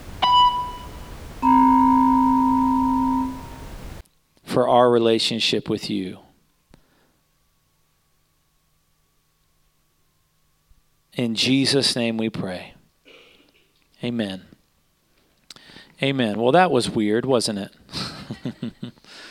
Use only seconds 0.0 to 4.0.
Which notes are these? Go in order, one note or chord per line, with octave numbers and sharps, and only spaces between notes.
B5
C4 A#5 B5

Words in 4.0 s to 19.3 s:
for our relationship with you. In Jesus' name we pray. Amen. Amen. Well, that was weird, wasn't it?